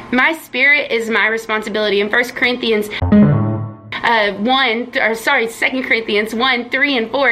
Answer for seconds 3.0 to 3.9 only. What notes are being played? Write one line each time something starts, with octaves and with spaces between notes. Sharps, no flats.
F2
G#3
D3
A2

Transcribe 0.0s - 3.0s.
My spirit is my responsibility. In 1 Corinthians